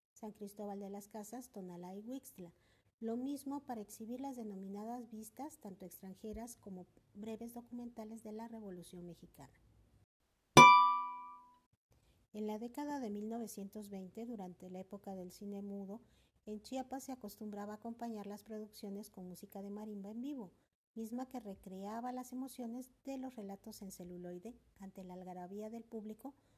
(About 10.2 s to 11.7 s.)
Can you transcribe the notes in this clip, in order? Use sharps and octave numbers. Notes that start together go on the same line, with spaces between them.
B5 D6